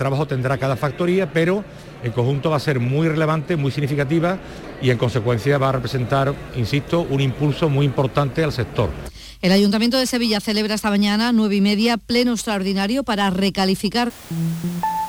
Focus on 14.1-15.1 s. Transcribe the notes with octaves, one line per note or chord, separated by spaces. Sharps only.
E3
F3
A5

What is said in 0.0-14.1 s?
trabajo tendrá cada factoría, pero en conjunto va a ser muy relevante, muy significativa y en consecuencia va a representar, insisto, un impulso muy importante al sector. El Ayuntamiento de Sevilla celebra esta mañana, nueve y media, pleno extraordinario para recalificar